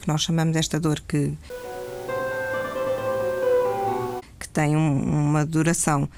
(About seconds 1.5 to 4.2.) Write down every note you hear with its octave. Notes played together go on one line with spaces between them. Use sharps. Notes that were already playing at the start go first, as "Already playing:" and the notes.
Already playing: B4
F#3
C3
A2 C5
A2
E3 D5
D5
G3 C5
D5
A2 C5
F#3
F#3 B4
A2 G4
B2 F#4